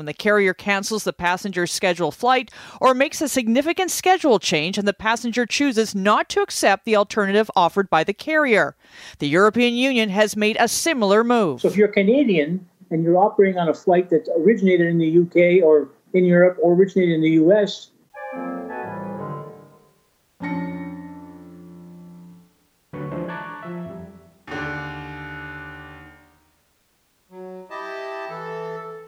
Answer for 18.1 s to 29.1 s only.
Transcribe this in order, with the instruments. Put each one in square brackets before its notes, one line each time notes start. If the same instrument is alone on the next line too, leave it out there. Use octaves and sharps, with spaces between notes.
[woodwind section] C5 D5 G#5
F2 D#3 F#3 A#3 C4
A3 F#4 B4 D#5 G#5 A5
C2 F2 A2 E3 G3
G2 A#2 D3 D#3 F#3 G#3
[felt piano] F2 C#4 D4 A5 A#6 C#7
[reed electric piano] D2 D3 F#3 B4 C#6
E3 F3 G#3 D4 E4 C5
A5 A#5 C#6 D6 F#6 G#6
F3 E5
F2 G3
[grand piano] D#2 D3
[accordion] F#3
E4 G4 D#5 A5
E3 A4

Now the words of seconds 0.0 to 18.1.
when the carrier cancels the passenger's scheduled flight or makes a significant schedule change and the passenger chooses not to accept the alternative offered by the carrier. The European Union has made a similar move. So if you're Canadian, and you're operating on a flight that originated in the UK or in Europe or originated in the US